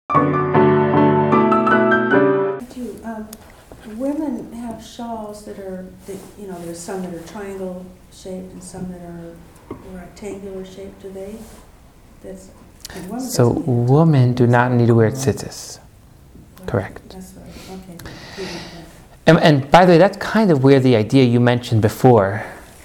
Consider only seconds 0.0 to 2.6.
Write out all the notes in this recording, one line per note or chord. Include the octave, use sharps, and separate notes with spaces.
D6
F#2 D3 F#3 B3 C#6
D6
G2 D3 F#3 A3
G2 D3 F#3 A3
B2 A3 E4 D6
E6
E6
B2 A3 E4 F#6
G6
C#3 G3 D4 F#6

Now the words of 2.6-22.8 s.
I do. Um, Women have shawls that are, that, you know, there's some that are triangle shaped and some that are rectangular shaped, do they? That's, women So women do not need to wear tzitzis. Correct. That's right, okay. And, and by the way, that's kind of where the idea you mentioned before